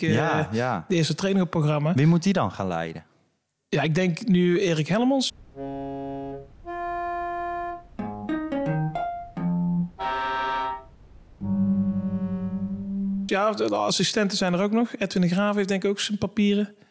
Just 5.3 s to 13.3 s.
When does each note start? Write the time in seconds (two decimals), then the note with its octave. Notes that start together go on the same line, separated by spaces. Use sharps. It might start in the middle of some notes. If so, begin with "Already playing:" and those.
5.53 C#3
6.66 F4
7.99 G#2
8.29 D#4
8.52 C#4
8.66 D#3
8.95 F5
9.37 F2
10.01 G4 E5 A#5
11.41 G1 G#2 F#3 G3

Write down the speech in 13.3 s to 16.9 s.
Ja, de assistenten zijn er ook nog. Edwin de Graaf heeft denk ik ook zijn papieren.